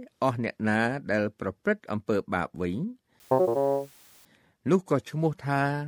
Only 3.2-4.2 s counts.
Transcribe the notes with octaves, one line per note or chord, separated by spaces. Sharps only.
C3
F#3
A#2
C#3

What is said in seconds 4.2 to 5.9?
នោះក៏ឈ្មោះថា